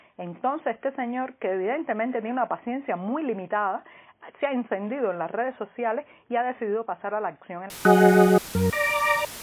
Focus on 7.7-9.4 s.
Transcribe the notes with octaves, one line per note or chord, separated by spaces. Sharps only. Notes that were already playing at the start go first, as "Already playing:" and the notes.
F#3 G#4 D#5 F#5
F#2 A#4
D5 A#5 D6